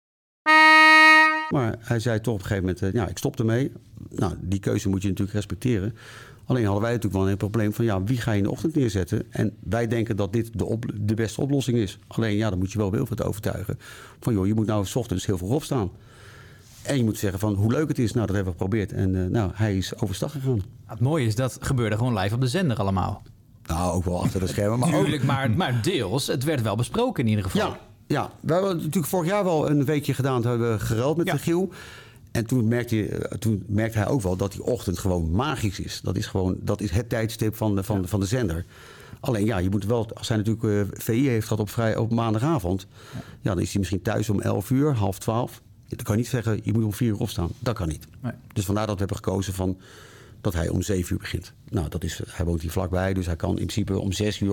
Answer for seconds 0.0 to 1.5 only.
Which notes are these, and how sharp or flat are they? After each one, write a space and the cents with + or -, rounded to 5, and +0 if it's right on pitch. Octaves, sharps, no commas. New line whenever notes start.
D#4 +10